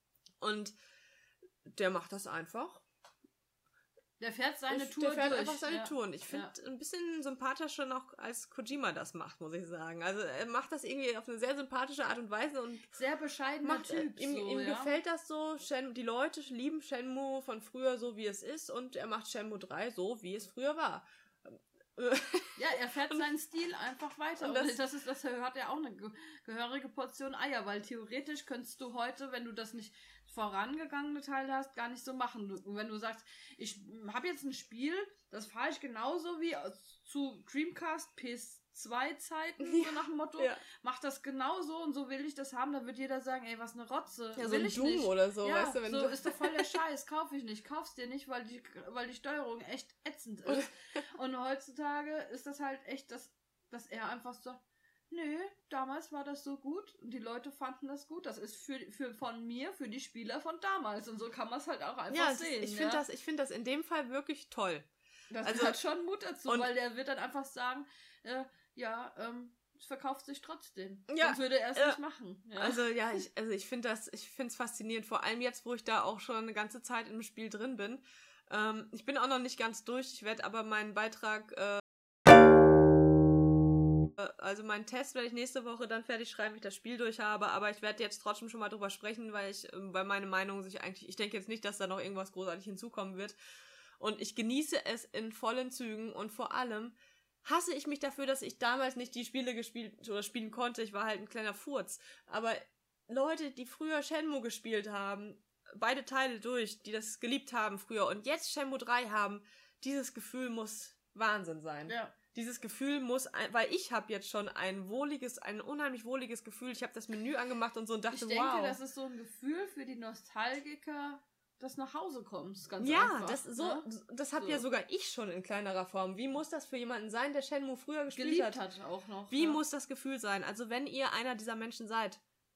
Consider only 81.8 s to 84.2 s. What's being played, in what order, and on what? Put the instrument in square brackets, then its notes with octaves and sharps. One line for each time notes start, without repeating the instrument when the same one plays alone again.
[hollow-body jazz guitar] D#2 D5 F5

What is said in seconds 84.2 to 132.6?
also meinen Test werde ich nächste Woche dann fertig schreiben, wenn ich das Spiel durch habe. Aber ich werde jetzt trotzdem schon mal drüber sprechen, weil ich, ähm, weil meine Meinung sich eigentlich, ich denke jetzt nicht, dass da noch irgendwas großartig hinzukommen wird. Und ich genieße es in vollen Zügen und vor allem hasse ich mich dafür, dass ich damals nicht die Spiele gespielt oder spielen konnte. Ich war halt ein kleiner Furz. Aber Leute, die früher Shenmue gespielt haben, beide Teile durch, die das geliebt haben früher und jetzt Shenmue 3 haben, dieses Gefühl muss Wahnsinn sein. ja. Dieses Gefühl muss, weil ich habe jetzt schon ein wohliges, ein unheimlich wohliges Gefühl. Ich habe das Menü angemacht und so und dachte, Ich denke, wow. das ist so ein Gefühl für die Nostalgiker, dass nach Hause kommst, ganz ja, einfach. das so, ne? das habe So. ja sogar ich schon in kleinerer Form. Wie muss das für jemanden sein, der Shenmue früher gespielt geliebt hat? hat auch noch. Wie ja. muss das Gefühl sein? Also wenn ihr einer dieser Menschen seid,